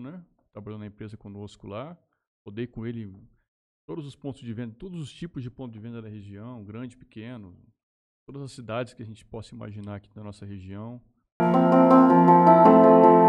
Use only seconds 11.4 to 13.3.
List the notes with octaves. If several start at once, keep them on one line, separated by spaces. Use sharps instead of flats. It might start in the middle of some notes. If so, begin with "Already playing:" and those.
Already playing: F3 A#3 E4 A#4
C4
C4
C4
F3
F3
E4
A3 C4 A4
F3
F3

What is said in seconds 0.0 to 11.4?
né? Trabalhou na empresa conosco lá. Rodei com ele todos os pontos de venda, todos os tipos de pontos de venda da região, grande, pequeno, todas as cidades que a gente possa imaginar aqui na nossa região.